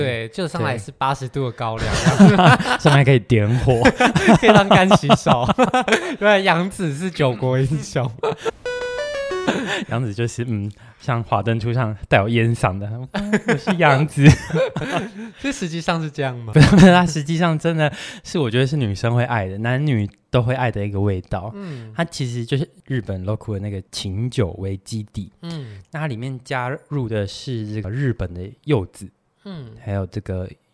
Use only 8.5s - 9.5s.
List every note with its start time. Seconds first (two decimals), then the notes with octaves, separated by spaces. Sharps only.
8.66 B4
8.82 B4
8.98 D5
9.15 C#5
9.31 F#4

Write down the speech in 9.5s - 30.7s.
杨子就是嗯。像华灯初上带有烟嗓的，我是杨子，这实际上是这样吗？不是，他实际上真的是我觉得是女生会爱的，男女都会爱的一个味道。嗯，它其实就是日本 local 的那个琴酒为基底，嗯，那它里面加入的是这个日本的柚子，嗯，还有这个